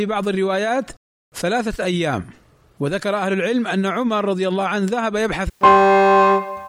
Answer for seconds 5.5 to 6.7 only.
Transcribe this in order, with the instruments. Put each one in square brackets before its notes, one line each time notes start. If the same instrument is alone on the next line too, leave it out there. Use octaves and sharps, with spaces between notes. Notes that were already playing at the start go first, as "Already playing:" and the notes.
[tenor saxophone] G3 [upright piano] C6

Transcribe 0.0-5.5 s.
بعض الروايات ثلاثة أيام. وذكر أهل العلم أن عمر رضي الله عنه ذهب يبحث